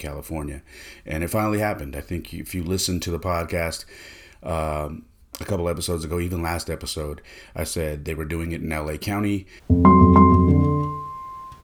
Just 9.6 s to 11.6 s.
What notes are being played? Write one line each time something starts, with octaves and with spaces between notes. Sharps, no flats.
F2
F#3 C6
F2
F#3 C6
F2
D3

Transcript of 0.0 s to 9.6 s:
California. And it finally happened. I think if you listen to the podcast, um, a couple episodes ago, even last episode, I said they were doing it in LA County,